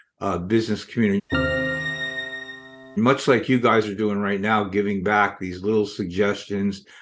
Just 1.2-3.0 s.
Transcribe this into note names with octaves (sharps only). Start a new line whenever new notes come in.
D#2 C3 C4 D6 F6 A#6